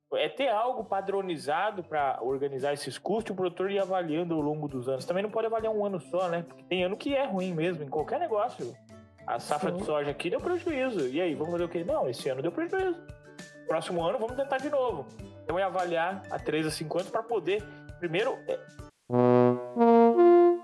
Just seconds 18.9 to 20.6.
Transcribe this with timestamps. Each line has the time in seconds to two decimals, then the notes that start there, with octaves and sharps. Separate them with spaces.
19.10 B2
19.77 A#3
20.16 F4